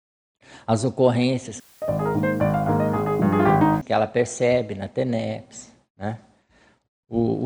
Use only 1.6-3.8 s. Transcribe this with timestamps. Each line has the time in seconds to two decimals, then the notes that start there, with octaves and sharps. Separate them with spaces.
1.82 D#5
1.88 G#1 D5
1.99 G#4
2.05 A#4
2.14 G#2 D#3 A#3
2.23 C5
2.40 G#1 D5
2.54 F5
2.66 G#2 D#3 A#3 F5
2.80 D#5
2.93 G#1 G#4
3.06 G#4
3.19 G2 F3
3.32 G#4
3.39 F4
3.45 G#1 G4
3.61 D#4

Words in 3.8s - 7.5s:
que ela percebe na TENEPS, né? o,